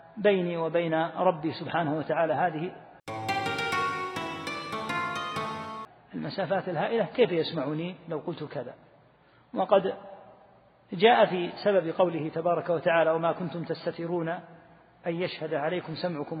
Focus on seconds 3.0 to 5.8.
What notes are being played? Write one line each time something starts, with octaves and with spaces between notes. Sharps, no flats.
A2
G4
A#4
A#4
F#4
E4
D5
A3
F4
D#5
A3